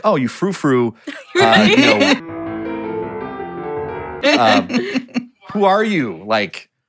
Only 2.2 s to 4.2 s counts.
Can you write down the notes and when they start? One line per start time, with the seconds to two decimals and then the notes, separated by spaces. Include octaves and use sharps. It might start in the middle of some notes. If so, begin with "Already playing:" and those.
Already playing: E3
2.28 A1
2.46 A2
2.65 C4 A#4
2.84 F3 A4
3.02 C2 A4
3.20 C3 G4
3.39 F3 G4
3.57 D3
3.64 A4
3.77 E1
3.88 A#4
3.95 D2